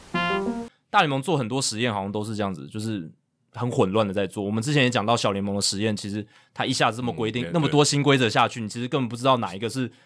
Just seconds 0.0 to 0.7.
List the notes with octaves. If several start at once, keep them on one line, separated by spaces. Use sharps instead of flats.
F3 F4
G3
A#3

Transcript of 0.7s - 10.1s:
大联盟做很多实验好像都是这样子，就是很混乱的在做。我们之前也讲到小联盟的实验，其实它一下子这么规定那么多新规则下去，你其实根本不知道哪一个是